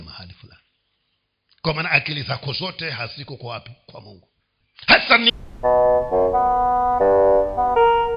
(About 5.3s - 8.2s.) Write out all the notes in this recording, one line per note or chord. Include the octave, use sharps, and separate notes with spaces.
B2
F#2
B3
G2
B3
A#4